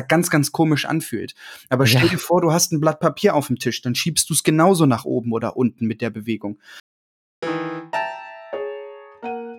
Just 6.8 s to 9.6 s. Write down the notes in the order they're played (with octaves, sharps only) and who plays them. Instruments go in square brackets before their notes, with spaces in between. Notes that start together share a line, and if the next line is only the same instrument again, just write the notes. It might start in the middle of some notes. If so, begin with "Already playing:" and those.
[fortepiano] D#3 E3
[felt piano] E5 [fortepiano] G5 A5 A#5
[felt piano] G#4 C#5
A#3 F#5 D#7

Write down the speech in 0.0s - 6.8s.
ganz ganz komisch anfühlt. Aber stell Ja. dir vor, du hast ein Blatt Papier auf dem Tisch, dann schiebst du es genauso nach oben oder unten mit der Bewegung.